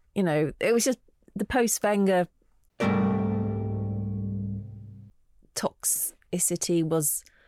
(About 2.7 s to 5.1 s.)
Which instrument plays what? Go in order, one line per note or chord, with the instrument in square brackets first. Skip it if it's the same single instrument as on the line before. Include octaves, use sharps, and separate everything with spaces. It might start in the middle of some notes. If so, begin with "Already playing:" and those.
[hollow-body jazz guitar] C2 G#2 G3 A3 A#4 D5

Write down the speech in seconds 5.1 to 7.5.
toxicity was